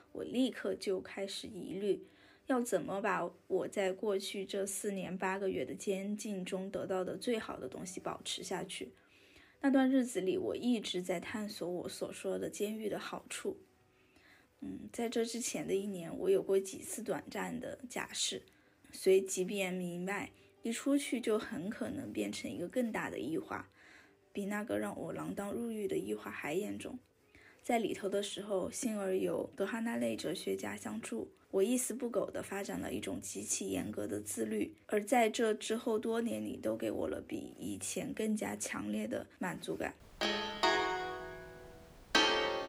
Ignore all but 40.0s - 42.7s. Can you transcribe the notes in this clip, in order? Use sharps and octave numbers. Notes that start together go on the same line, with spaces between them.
G#3 G#4 A4
E3 F#4 G#4 A#5
F3 C#4 D#4 G4 A4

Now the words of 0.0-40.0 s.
我立刻就开始疑虑。”要怎么把我在过去这四年八个月的监禁中得到的最好的东西保持下去？那段日子里，我一直在探索我所说的监狱的好处。嗯，在这之前的一年，我有过几次短暂的假释，随即便明白，一出去就很可能变成一个更大的异化，比那个让我锒铛入狱的异化还严重。在里头的时候，幸而有德哈纳类哲学家相助。我一丝不苟地发展了一种极其严格的自律，而在这之后多年里，都给我了比以前更加强烈的满足感。